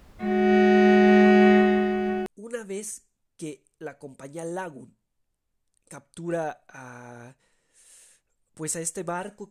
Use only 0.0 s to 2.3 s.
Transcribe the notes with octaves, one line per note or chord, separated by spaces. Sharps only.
G#3 F#4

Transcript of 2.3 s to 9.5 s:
una vez que la compañía Lagoon captura a pues a este barco